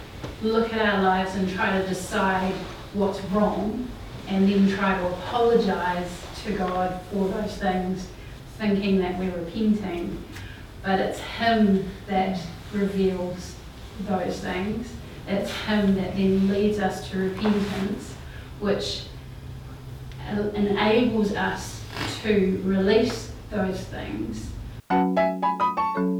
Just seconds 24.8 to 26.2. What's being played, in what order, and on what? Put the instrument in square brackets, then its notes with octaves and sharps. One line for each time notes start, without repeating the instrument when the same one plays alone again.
[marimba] F#3 C#4 F#4 B4 [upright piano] F#5 A5
[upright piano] E5 G#5
G#5 B5
B5 D#6
A5 C#6
[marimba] F#3 C#4 F#4 A4 C#5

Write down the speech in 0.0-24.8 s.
look at our lives and try to decide what's wrong, and then try to apologize to God for those things, thinking that we're repenting. But it's Him that reveals those things. It's Him that then leads us to repentance, which enables us to release those things,